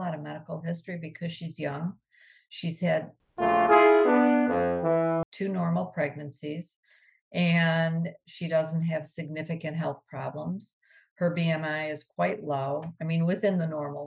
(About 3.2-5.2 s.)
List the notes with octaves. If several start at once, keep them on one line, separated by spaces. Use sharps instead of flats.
A#1 F#2 A#2 D3 A3 F4
E4 F4 G#4
B3 D4
F2
E3